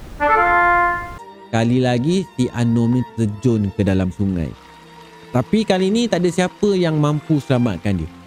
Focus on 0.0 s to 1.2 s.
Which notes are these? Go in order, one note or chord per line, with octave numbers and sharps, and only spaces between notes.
D4
A4
F4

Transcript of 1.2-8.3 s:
kali lagi si Anom ni terjun ke dalam sungai. Tapi kali ni tak ada siapa yang mampu selamatkan dia.